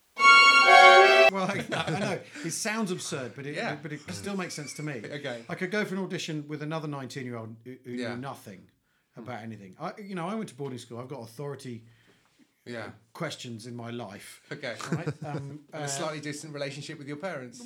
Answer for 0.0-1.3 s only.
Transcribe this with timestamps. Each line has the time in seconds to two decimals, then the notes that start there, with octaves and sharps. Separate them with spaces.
0.21 C#6 F6
0.66 F#4 C#5 F5 G5 C#6
0.99 G4 E5